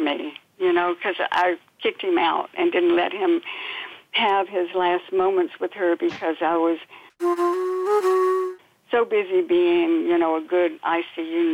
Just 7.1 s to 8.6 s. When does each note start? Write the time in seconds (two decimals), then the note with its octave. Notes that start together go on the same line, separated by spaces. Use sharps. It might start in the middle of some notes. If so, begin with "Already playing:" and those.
7.21 F4
7.37 F4
7.54 F#4
7.87 G#4
8.02 F#4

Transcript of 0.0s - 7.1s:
me, you know, because I kicked him out and didn't let him have his last moments with her because I was